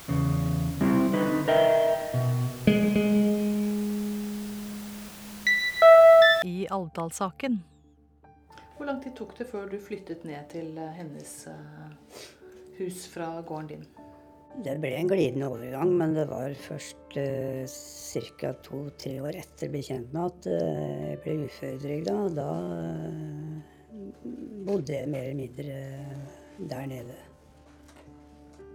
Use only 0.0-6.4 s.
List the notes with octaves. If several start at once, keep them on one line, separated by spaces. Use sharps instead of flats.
E2 C#3
G3 C4 E4
D3 D#4 B4
A#4 D#5 E5 G5
B2
G#3
G#3
B6
E5
A6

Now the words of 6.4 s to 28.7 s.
i Alvdal-saken. Hvor lang tid tok det før du flyttet ned til eh, hennes eh, hus fra gården din? Det ble en glidende overgang, men det var først uh, ca. to-tre år etter bekjent med at uh, jeg ble uføretrygda. Da uh, bodde jeg mer eller mindre der nede.